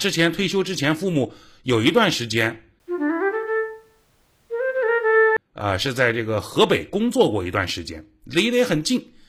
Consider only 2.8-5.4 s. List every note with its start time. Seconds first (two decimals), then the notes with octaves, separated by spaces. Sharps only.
2.88 F4
2.99 D4
3.10 E4
3.21 G4
3.32 A4
3.46 A4
4.51 A#4
4.60 C5
4.74 C5
4.83 A4
4.88 A#4
5.03 A4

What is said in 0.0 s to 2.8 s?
之前退休之前，父母有一段时间。